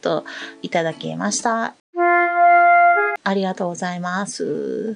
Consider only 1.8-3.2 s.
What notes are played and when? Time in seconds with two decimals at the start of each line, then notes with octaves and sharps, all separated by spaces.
1.95 F4
2.35 F5
2.95 G#4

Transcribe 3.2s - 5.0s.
ありがとうございます。